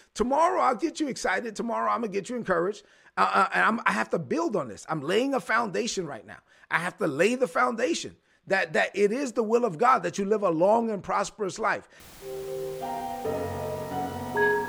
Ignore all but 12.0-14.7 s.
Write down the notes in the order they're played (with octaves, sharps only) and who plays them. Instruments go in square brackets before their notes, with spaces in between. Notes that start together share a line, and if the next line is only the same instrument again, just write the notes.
[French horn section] D#3 G4 C5
[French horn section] B3 [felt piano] F5 G5 A#5
[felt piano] F#1 D#5 F5 [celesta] A4
[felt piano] F#1 F#5 [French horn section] B3
[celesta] G#4 A#5 G#6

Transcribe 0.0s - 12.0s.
Tomorrow I'll get you excited. Tomorrow I'm gonna get you encouraged. Uh, uh, and I'm, I have to build on this. I'm laying a foundation right now. I have to lay the foundation that that it is the will of God that you live a long and prosperous life.